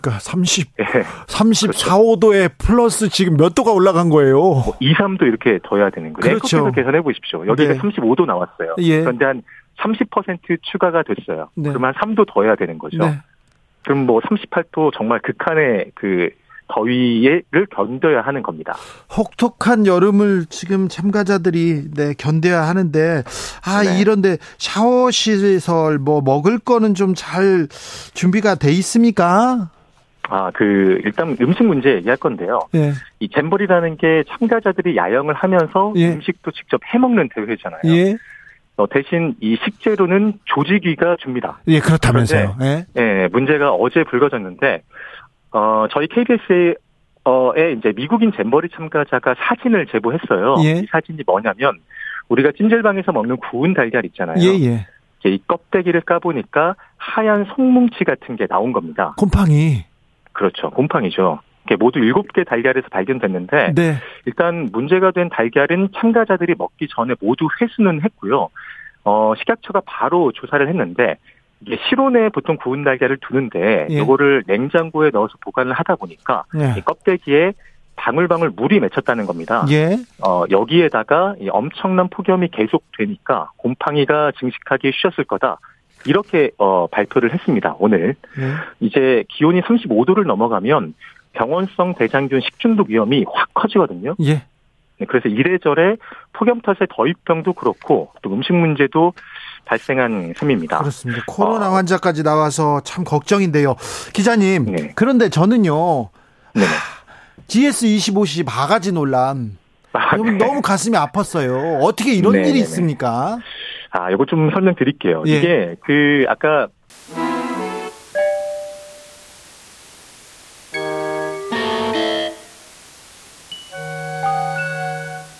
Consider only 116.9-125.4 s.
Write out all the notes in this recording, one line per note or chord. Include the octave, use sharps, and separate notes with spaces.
E3 B3 C4 E4 F4
F#3 A4
D5 G5
D#3 G4 G#6 C#7
A3 A#3 F#4 A5 A#5 A#6
E4 D#5 F5
F#7
D#3 C#5 F#5
G5 D#6
F#6 E7